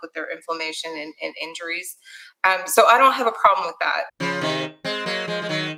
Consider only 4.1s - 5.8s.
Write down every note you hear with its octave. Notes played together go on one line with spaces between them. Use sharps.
C#3 F3
C3 D#3
G#3 C4
F#3 A#3
F3 G#3
G#3
D#3 F#3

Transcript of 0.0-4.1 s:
with their inflammation and, and injuries. Um, so I don't have a problem with that.